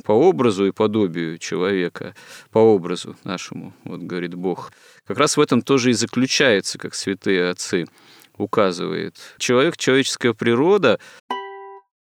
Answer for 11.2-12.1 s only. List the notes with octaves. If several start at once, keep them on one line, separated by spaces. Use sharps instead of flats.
G4 B5